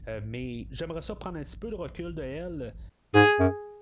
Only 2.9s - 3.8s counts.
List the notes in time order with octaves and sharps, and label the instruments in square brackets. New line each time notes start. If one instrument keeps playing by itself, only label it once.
[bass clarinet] G#2 [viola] G#4
[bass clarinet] F#2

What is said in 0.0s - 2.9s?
mais j'aimerais ça prendre un petit peu de recul de elle.